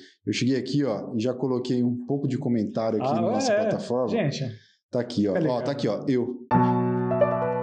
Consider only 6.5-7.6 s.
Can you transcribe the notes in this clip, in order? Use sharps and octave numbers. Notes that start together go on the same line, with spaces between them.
B2 F#3 A5
E5
D5
E5
B4